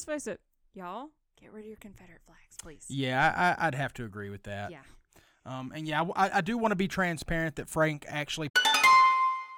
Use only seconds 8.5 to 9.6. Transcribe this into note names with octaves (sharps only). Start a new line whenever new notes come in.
F#6
A5
D#6
C6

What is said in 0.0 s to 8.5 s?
face it, Y'all, get rid of your Confederate flags, please. Yeah, I, I- I'd have to agree with that. Yeah. Um, and yeah, I, I do want to be transparent that Frank actually